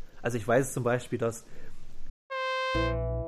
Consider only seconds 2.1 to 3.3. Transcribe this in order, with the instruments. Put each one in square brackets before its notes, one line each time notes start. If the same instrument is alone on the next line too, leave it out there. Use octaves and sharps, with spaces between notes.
[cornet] C5
[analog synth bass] A#1 [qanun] E3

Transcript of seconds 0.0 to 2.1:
Also ich weiß zum Beispiel, dass